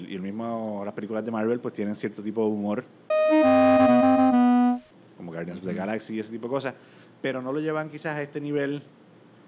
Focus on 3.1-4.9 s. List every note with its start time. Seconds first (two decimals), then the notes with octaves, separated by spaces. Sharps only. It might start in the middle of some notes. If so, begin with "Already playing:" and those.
Already playing: D#5
3.31 D#4
3.43 C4
3.79 C4
3.88 B3
4.02 C4
4.18 C4
4.32 B3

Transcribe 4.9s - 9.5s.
como Guardians of the. Galaxy y ese tipo de cosas, pero no lo llevan quizás a este nivel